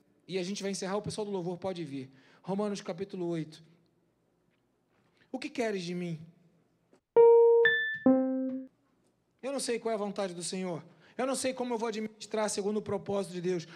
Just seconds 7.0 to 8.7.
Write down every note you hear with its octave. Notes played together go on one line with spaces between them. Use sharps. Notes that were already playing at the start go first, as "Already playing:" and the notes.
A#4
A6
C4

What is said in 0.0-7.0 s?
e a gente vai encerrar, o pessoal do louvor pode vir. Romanos capítulo 8. O que queres de mim?